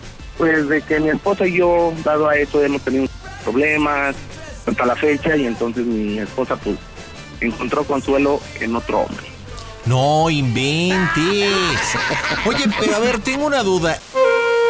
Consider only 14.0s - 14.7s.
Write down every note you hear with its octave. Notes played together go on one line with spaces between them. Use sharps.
C5
A#4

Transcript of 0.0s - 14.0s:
pues, de que mi esposa y yo, dado a esto, hemos tenido problemas hasta la fecha y entonces mi esposa, pues, encontró consuelo en otro hombre. No inventes. Oye, pero a ver, tengo una duda.